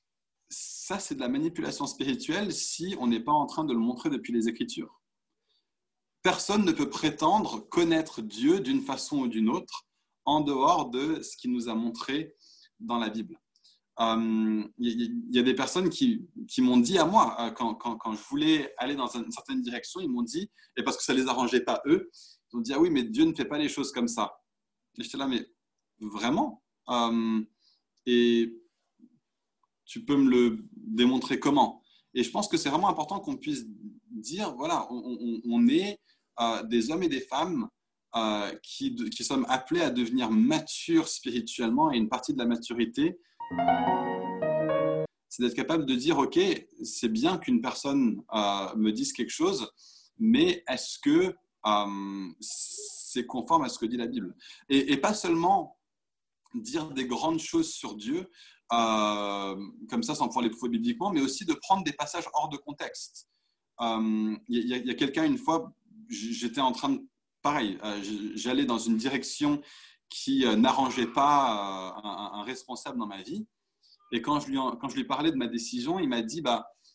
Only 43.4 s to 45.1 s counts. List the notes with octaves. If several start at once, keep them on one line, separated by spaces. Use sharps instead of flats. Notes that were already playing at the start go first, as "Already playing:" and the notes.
Already playing: A#5
F2
F5
B3 F#5
G#5
F#3 A#5
A#3
A#3
D#3 D#5
D#4
C#5
D#3